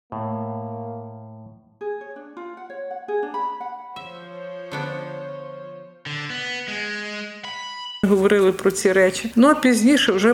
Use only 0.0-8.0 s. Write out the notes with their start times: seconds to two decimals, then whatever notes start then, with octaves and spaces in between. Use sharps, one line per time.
0.12 A2 A#3
1.81 G#4
2.01 C#5
2.16 D4
2.37 F4
2.57 F#5
2.70 C#5
2.91 F#5
3.08 G#4
3.23 D4
3.34 B5
3.60 F#5
3.96 F3 C5 C#5 E5
4.72 D3 B3 D4
6.06 D3
6.30 B3
6.68 G#3
7.45 B5